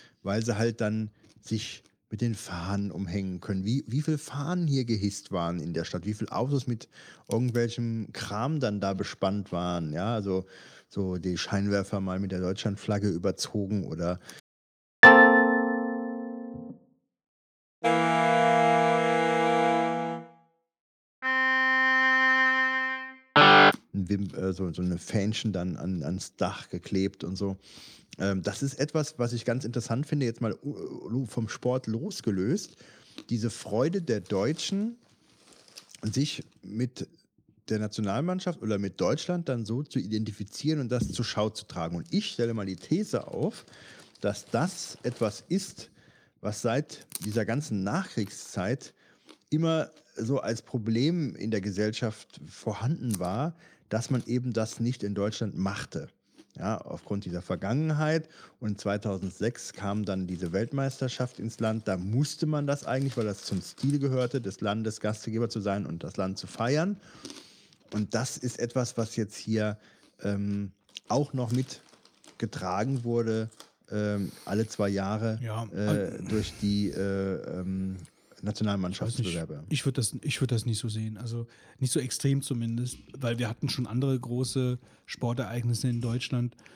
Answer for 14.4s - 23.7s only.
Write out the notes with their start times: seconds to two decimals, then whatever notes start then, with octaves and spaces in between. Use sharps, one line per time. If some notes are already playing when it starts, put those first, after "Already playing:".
15.03 A#3 C4 A4 A6
17.84 E3 A#3
21.23 C4
23.37 D3 G3